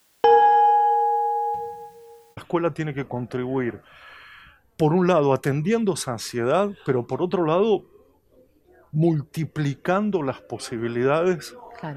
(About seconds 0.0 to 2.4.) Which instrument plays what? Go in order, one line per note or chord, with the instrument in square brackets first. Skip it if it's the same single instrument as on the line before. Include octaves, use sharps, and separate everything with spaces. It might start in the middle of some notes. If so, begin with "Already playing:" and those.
[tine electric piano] A#4 G#5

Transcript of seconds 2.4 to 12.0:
escuela tiene que contribuir, por un lado, atendiendo esa ansiedad, pero por otro lado, multiplicando las posibilidades